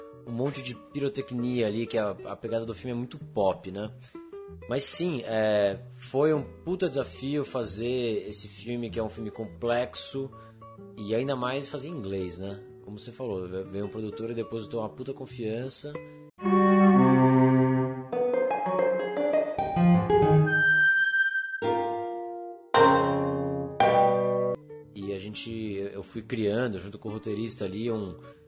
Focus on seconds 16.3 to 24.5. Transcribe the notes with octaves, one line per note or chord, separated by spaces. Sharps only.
G3 F#4
C3
B3
C5
G#5
F#3
C5
G#4
D4
D#5
G5
F3
G#2
G#4
D#3
G6
F4 G4 A#4
F2 C#3 C4 A#4
B2 G3 G5